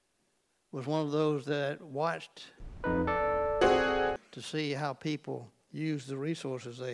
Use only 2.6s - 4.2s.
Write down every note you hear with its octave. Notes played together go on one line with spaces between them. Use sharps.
F2 D#4 B4
A4 D5
C4 F#4 G#4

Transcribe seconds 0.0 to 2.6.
was one of those that watched